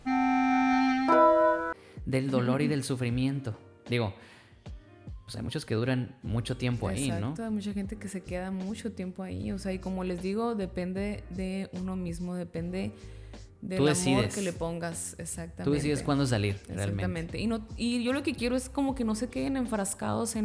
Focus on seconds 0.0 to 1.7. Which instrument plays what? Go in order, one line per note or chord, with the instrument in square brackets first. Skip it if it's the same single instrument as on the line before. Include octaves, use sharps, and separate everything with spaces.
[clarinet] C4 [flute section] F#5 A5
[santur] E4 B4 [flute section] D#5 B5 E6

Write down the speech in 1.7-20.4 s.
del dolor y del sufrimiento? Digo, pues hay muchos que duran mucho tiempo ahí, ¿no? Exacto, hay mucha gente que se queda mucho tiempo ahí. O sea, y como les digo, depende de uno mismo, depende del amor que le pongas. Exactamente. Tú decides cuándo salir, Exactamente. Y, no, y yo lo que quiero es como que no se queden enfrascados en